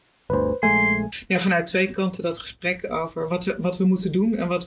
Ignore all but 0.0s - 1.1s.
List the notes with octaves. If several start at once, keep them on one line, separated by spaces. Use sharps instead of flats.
G1 D2 B4 C5
A#1 G#3 A3 G#5 C6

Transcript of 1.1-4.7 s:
ja, vanuit twee kanten dat gesprek over wat we, wat we moeten doen en wat